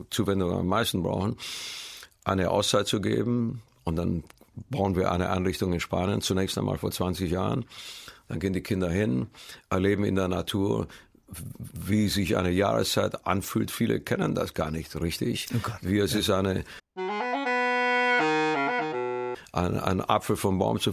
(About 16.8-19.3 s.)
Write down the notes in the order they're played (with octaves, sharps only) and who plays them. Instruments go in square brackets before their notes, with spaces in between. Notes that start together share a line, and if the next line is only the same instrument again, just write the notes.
[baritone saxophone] F#3
G#3
B3
C#4
B3
D#3
C#3
B3
D#3
B2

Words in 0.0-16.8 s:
Zuwendung am meisten brauchen, eine Auszeit zu geben. Und dann bauen wir eine Einrichtung in Spanien, zunächst einmal vor 20 Jahren. Dann gehen die Kinder hin, erleben in der Natur, wie sich eine Jahreszeit anfühlt. Viele kennen das gar nicht richtig. Oh Gott, wie es ja. ist, eine,